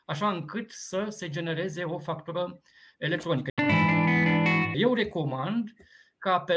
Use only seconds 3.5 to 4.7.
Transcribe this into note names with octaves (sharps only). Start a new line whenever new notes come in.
D4
G#2 E3 E4
D4
B3
D4
F#4